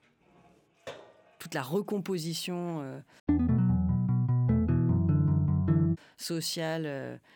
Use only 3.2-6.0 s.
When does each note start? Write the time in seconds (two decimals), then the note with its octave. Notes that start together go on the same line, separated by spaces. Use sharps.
3.29 E2 D4
3.39 B3
3.49 B2 A3
3.58 F#3
3.69 E2
3.89 B2
4.09 B2
4.29 B2
4.48 E2 A3
4.68 B2 E3
4.89 F#2
5.09 D3
5.28 F#2
5.48 F#2
5.68 D3 E3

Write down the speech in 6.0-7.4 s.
sociale euh,